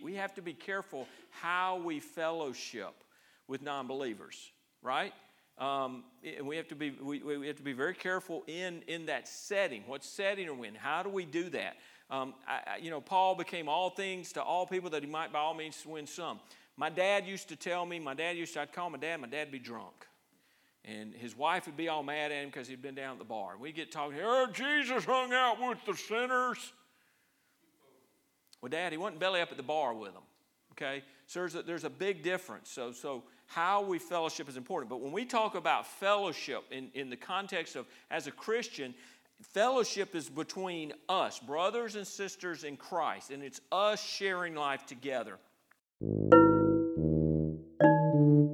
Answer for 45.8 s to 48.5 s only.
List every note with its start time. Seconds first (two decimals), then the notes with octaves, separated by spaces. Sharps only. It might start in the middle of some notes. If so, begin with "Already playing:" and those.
46.02 G#1
46.32 E4 B4
46.97 D#2
47.80 D#3 D#4 D5
48.13 D3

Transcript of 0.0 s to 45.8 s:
We have to be careful how we fellowship with non believers, right? Um, and we have to be we, we have to be very careful in in that setting. What setting are we in? How do we do that? Um, I, you know, Paul became all things to all people that he might by all means win some. My dad used to tell me, my dad used to, I'd call my dad, my dad'd be drunk. And his wife would be all mad at him because he'd been down at the bar. We'd get talking, oh, Jesus hung out with the sinners. Well, Dad, he wasn't belly up at the bar with them. Okay? So there's a, there's a big difference. So, so how we fellowship is important. But when we talk about fellowship in, in the context of as a Christian, fellowship is between us, brothers and sisters in Christ, and it's us sharing life together.